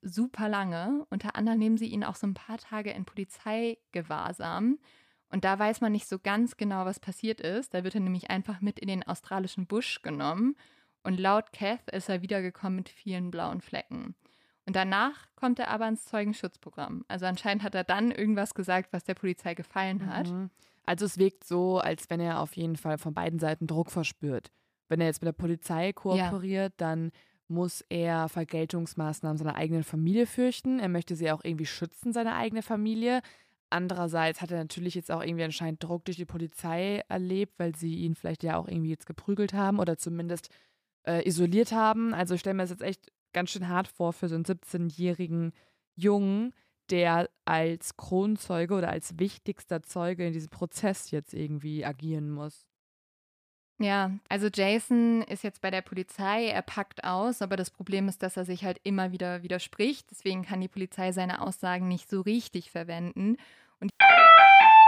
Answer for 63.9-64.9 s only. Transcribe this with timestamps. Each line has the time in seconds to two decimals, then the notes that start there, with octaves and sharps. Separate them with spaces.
64.02 G5
64.10 F5
64.18 E5
64.39 G5
64.61 A5